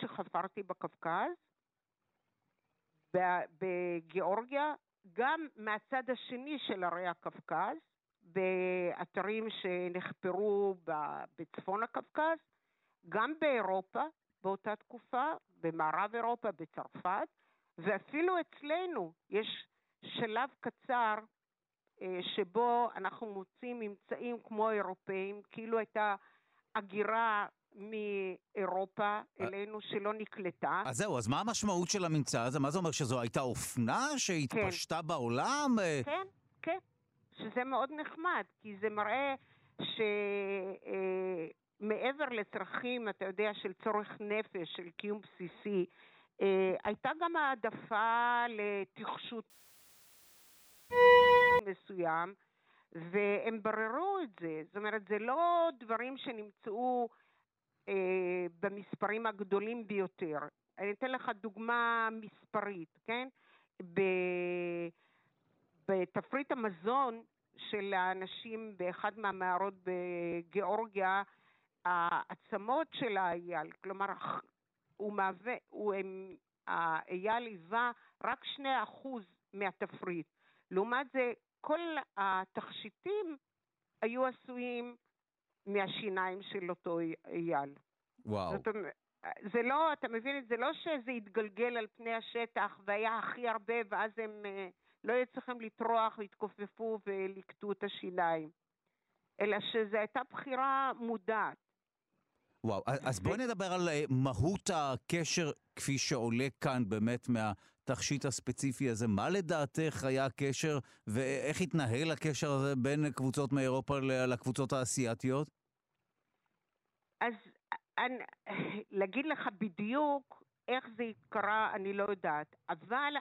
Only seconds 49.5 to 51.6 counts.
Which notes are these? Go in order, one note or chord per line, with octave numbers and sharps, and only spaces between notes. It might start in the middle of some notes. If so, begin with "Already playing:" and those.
B4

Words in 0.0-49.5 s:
שחפרתי בקווקז, בגיאורגיה, גם מהצד השני של הרי הקווקז, באתרים שנחפרו בצפון הקווקז, גם באירופה באותה תקופה, במערב אירופה, בצרפת, ואפילו אצלנו יש שלב קצר שבו אנחנו מוצאים ממצאים כמו אירופאים, כאילו הייתה הגירה מאירופה אה. אלינו שלא נקלטה. אז זהו, אז מה המשמעות של הממצא הזה? מה זה אומר, שזו הייתה אופנה שהתפשטה כן. בעולם? אה, כן, כן, שזה מאוד נחמד, כי זה מראה שמעבר לצרכים, אתה יודע, של צורך נפש, של קיום בסיסי, אה, הייתה גם העדפה לתחשות